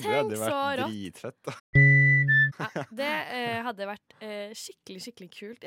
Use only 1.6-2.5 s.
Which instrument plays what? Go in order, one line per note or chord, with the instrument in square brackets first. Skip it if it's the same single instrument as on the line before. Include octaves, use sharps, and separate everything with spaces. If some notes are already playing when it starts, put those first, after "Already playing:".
[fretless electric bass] C#3 [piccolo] B6
[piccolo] A6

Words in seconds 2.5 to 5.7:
Ja, det eh, hadde vært eh, skikkelig, skikkelig kult.